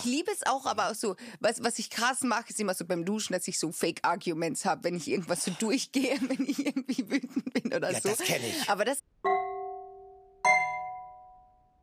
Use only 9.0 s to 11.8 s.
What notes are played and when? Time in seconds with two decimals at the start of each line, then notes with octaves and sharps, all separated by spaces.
9.25 G4 F5 F#5
10.45 D#5 F#5 B5 C7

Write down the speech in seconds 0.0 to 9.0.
ich liebe es auch, aber auch so, was, was ich krass mache, ist immer so beim Duschen, dass ich so Fake-Arguments habe, wenn ich irgendwas so durchgehe, wenn ich irgendwie wütend bin oder Ja, so. das kenn ich. Aber das